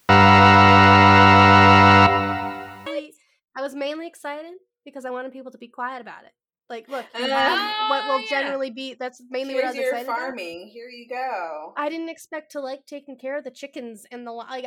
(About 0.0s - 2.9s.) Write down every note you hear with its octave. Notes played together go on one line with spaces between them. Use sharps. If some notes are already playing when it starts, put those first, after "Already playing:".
G2 B4 F5 F#5 A#5 E6